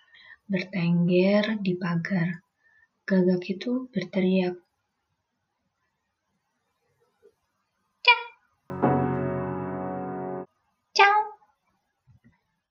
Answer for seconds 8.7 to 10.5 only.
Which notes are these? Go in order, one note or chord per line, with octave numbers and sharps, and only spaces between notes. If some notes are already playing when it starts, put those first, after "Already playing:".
Already playing: F#2 C#3 F#3
F#2 C#3 F#3 B3 F#4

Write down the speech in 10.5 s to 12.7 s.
Cau!